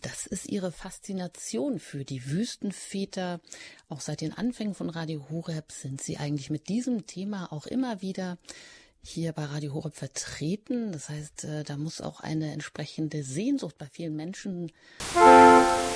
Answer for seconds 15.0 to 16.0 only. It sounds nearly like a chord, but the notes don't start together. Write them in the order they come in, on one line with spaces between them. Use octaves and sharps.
F4 A4 C4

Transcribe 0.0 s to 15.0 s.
das ist Ihre Faszination für die Wüstenväter. Auch seit den Anfängen von Radio Horeb sind Sie eigentlich mit diesem Thema auch immer wieder hier bei Radio Horeb vertreten. Das heißt, äh, da muss auch eine entsprechende Sehnsucht bei vielen Menschen